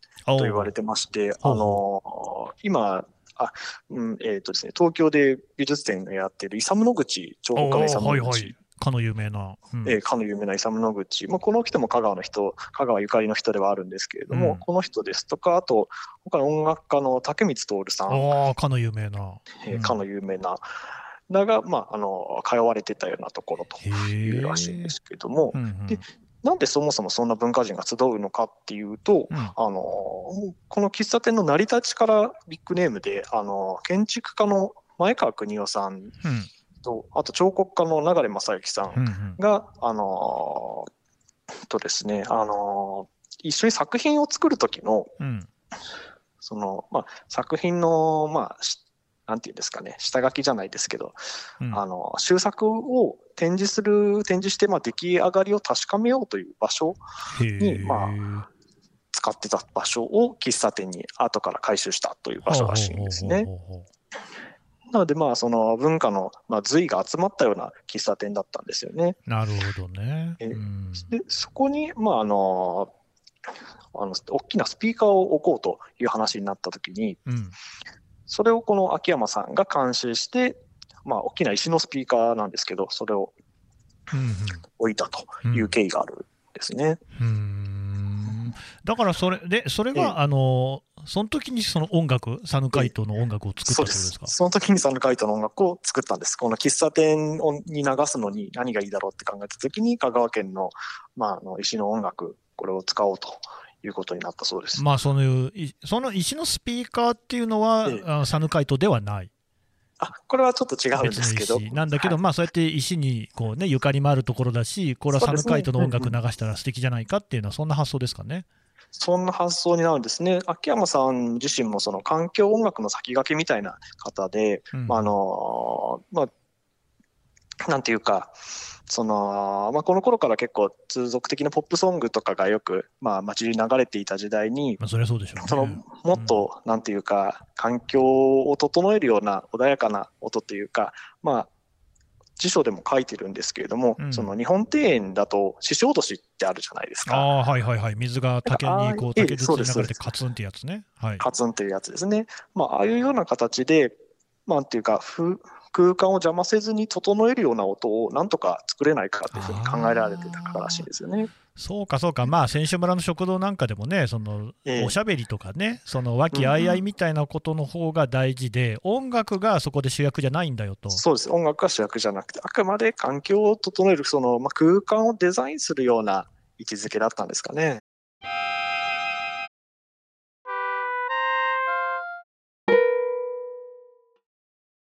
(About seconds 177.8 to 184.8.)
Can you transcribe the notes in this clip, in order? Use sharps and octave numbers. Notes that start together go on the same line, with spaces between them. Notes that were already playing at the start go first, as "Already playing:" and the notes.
F5 G5 D#6 E6
G4 B4
C5 A#5
F5
A#4 B4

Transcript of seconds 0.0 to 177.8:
と言われてまして、あの、今、あ、うん、えっ、ー、とですね、東京で美術展をやっているイサムノグチ、彫刻家のイサムノグチ。はいはいかの有名な。うん、えー、かの有名なイサムノグチ。まあ、この人も香川の人、香川ゆかりの人ではあるんですけれども、うん、この人ですとか、あと、他の音楽家の竹光徹さん。ああ、かの有名な。えー、かの有名な。だが、まあ、あの、通われてたようなところというらしいんですけども、うんうん、で、なんでそもそもそんな文化人が集うのかっていうと、うん、あの、この喫茶店の成り立ちからビッグネームで、あの、建築家の前川邦夫さんと、うん、あと彫刻家の流正幸さんが、うんうん、あの、とですね、あの、一緒に作品を作るときの、うん、その、まあ、作品の、まあ、なんていうんですかね、下書きじゃないですけど、うん、あの、修作を展示する、展示して、まあ、出来上がりを確かめようという場所に、まあ、使ってた場所を喫茶店に後から回収したという場所らしいんですね。なので、まあ、その文化の、まあ、随が集まったような喫茶店だったんですよね。なるほどね。うん、で、そこに、まあ、あの、あの、大きなスピーカーを置こうという話になったときに、うん、それをこの秋山さんが監修して、まあ、大きな石のスピーカーなんですけど、それを置いたという経緯があるんですね。うん、うん。だからそれで、それが、あの、その時にその音楽、サヌカイトの音楽を作ったってことですか？その時にサヌカイトの音楽を作ったんです。この喫茶店に流すのに何がいいだろうって考えた時に、香川県の、まあ、あの、石の音楽、これを使おうということになったそうです。まあ、その、その石のスピーカーっていうのは、ええ、サヌカイトではない。あ、これはちょっと違うんですけど。なんだけど、はい、まあそうやって石にこうね、ゆかりもあるところだし、これはサヌカイトの音楽流したら素敵じゃないかっていうのは、そんな発想ですかね。そんな発想になるんですね。秋山さん自身もその環境音楽の先駆けみたいな方で、うん、まあ、あの、まあ、なんていうか、その、まあ、この頃から結構通俗的なポップソングとかがよく、まあ、街に流れていた時代に、まあ、それはそうでしょう、ね、その、もっと、なんていうか、環境を整えるような穏やかな音というか、まあ、辞書でも書いてるんですけれども、うん、その日本庭園だと、獅子落としってあるじゃないですか。ああ、はいはいはい。水が竹にこう、竹筒に流れてカツンってやつね。はい。カツンっていうやつですね。まあ、ああいうような形で、まあ、っていうか、ふ、空間を邪魔せずに整えるような音をなんとか作れないかというふうに考えられてたからしいんですよね。そうか、そうか、まあ、選手村の食堂なんかでもね、その、おしゃべりとかね、その和気あいあいみたいなことの方が大事で、うんうん、音楽がそこで主役じゃないんだよと。そうです。音楽が主役じゃなくて、あくまで環境を整える、その、まあ、空間をデザインするような位置づけだったんですかね。